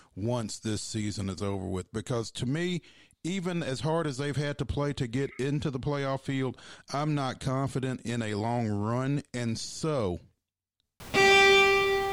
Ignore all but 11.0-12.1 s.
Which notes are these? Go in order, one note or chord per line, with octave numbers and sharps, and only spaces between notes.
G4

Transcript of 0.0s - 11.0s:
once this season is over with, because to me, even as hard as they've had to play to get into the playoff field, I'm not confident in a long run. And so,